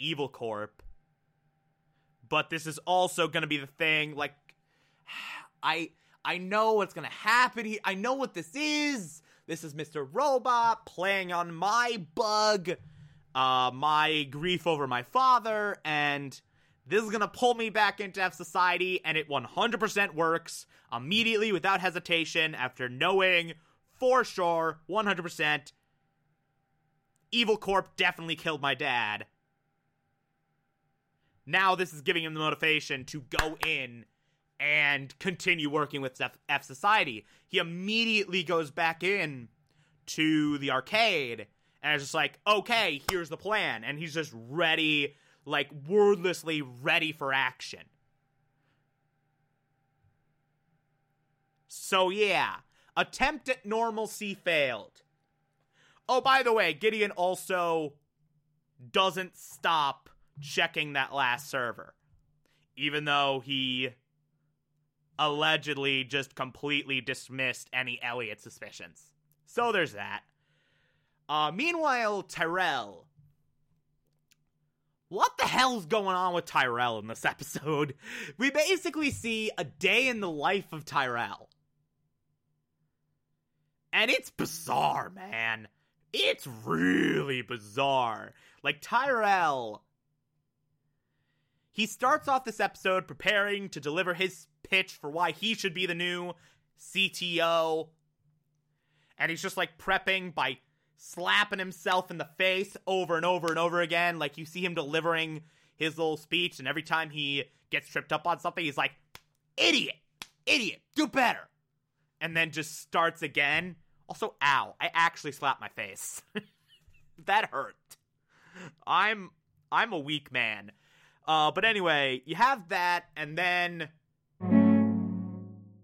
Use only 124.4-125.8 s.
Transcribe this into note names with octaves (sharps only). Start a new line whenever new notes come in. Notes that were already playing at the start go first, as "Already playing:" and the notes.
Already playing: G#2 F#3
A3 C#4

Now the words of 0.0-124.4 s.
Evil Corp, but this is also going to be the thing like I I know what's going to happen Here. I know what this is. This is Mr. Robot playing on my bug, uh my grief over my father and this is gonna pull me back into F Society, and it 100% works immediately without hesitation after knowing for sure 100% Evil Corp definitely killed my dad. Now this is giving him the motivation to go in and continue working with F, F Society. He immediately goes back in to the arcade and is just like, okay, here's the plan. And he's just ready like wordlessly ready for action. So yeah, attempt at normalcy failed. Oh, by the way, Gideon also doesn't stop checking that last server, even though he allegedly just completely dismissed any Elliot suspicions. So there's that. Uh, meanwhile, Tyrell what the hell's going on with Tyrell in this episode? We basically see a day in the life of Tyrell. And it's bizarre, man. It's really bizarre. Like, Tyrell. He starts off this episode preparing to deliver his pitch for why he should be the new CTO. And he's just like prepping by slapping himself in the face over and over and over again. Like you see him delivering his little speech, and every time he gets tripped up on something, he's like, idiot, idiot, do better. And then just starts again. Also, ow, I actually slapped my face. that hurt. I'm I'm a weak man. Uh, but anyway, you have that, and then